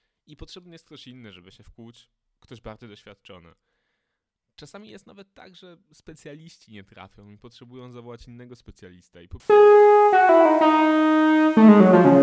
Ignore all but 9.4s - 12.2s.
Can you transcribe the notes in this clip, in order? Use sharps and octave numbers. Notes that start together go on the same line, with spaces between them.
G#4
F#4
E4
D#4
D#4
A3
G#3
F#3
F3
C#3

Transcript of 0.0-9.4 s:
i potrzebny jest ktoś inny, żeby się wkłuć, ktoś bardziej doświadczony. Czasami jest nawet tak, że specjaliści nie trafią i potrzebują zawołać innego specjalistę i po